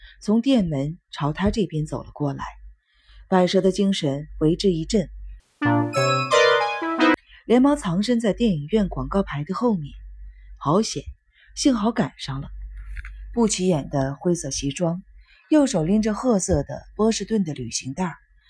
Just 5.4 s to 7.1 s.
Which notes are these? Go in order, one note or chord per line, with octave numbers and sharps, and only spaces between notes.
A#2 D4
C3 C#5 E6 D#7
A#4 B4 D5 D#5 C6 D6
G#5
E4
B3 D#4 E4 B4 C5